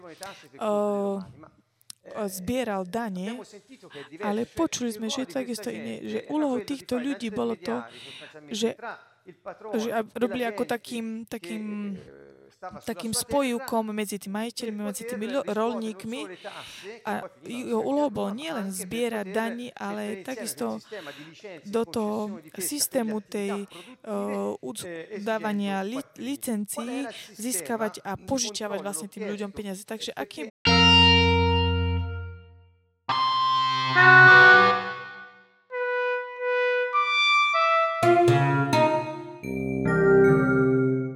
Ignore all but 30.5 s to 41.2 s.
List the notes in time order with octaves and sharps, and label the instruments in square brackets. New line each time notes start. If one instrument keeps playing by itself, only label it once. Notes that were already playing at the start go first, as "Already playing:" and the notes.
[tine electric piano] F2 F5 E6 [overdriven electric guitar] A#4
[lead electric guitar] C3 C6
[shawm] F#4
[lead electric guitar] G4 B4
[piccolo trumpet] B4
B4
D6
E5
[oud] F4
C#3
D#4
[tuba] C2 [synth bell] D7
[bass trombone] C3 [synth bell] E3 A#6 [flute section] G4 F6
[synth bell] D3 C#7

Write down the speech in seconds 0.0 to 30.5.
uh, zbieral dane, ale počuli sme, že je takisto iné, že úlohou týchto ľudí bolo to, že, že robili ako takým, takým takým spojúkom medzi tým majiteľmi, medzi tými rolníkmi a jeho úlohou bolo nielen zbierať dani, ale takisto do toho systému tej uh, dávania li, licencií získavať a požičiavať vlastne tým ľuďom peniaze. Takže aký